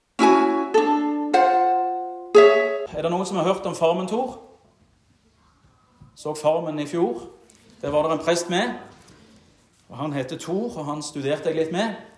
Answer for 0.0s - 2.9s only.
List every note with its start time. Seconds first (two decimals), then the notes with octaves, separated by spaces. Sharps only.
0.19 C#4 E4 F#4 G#5
0.74 D4 A4
1.33 F4 C5 F#5
2.35 G#4 C#5 E5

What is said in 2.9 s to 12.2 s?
Er det noen som har hørt om Farmentor? Så Farmen i fjor. Der var det en prest med. og Han heter Tor, og han studerte jeg litt med.